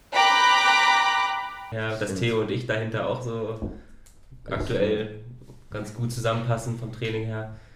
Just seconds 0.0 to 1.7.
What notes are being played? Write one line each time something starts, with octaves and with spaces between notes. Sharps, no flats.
G5 A#5 B5 D6 F#6